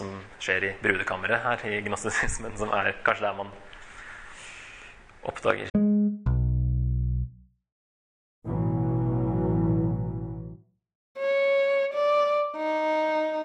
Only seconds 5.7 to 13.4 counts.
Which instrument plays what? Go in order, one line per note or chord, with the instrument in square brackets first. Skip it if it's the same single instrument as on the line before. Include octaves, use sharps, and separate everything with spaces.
[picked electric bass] G#3
B1
[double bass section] A1 B2 E3 F#3
[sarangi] C#5
D5
D#4